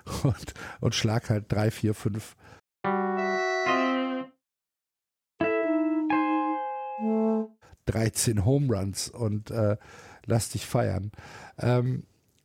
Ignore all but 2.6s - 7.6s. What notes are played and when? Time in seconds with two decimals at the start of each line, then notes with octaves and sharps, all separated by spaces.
2.85 G3 F#4
3.18 E5
3.66 C4 F4 D#5
5.41 E4 A4 E5
5.64 D#4
6.10 C5 G#5
6.99 A3